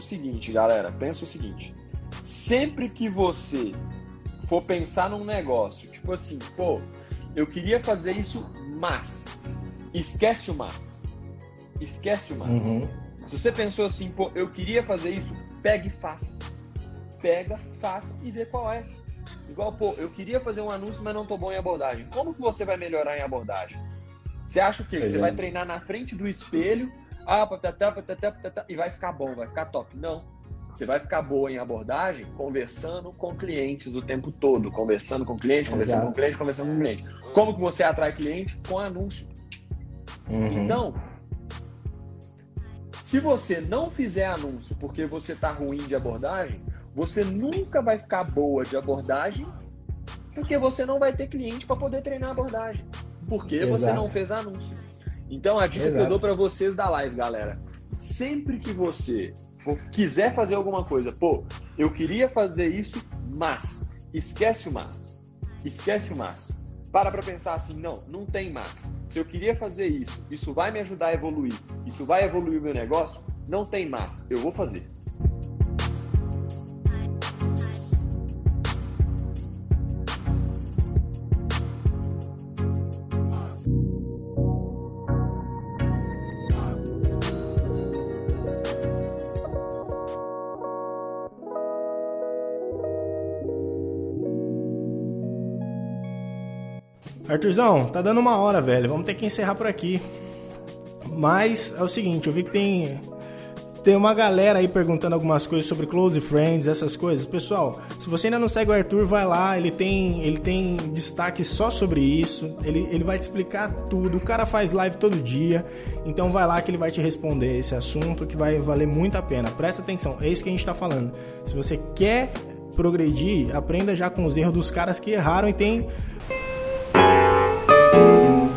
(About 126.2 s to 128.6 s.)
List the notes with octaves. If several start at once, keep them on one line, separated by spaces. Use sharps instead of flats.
C5
F#2 G4 A4 B4 G#5
D3 D5 D#6
F3 A3 B3 G#4
C3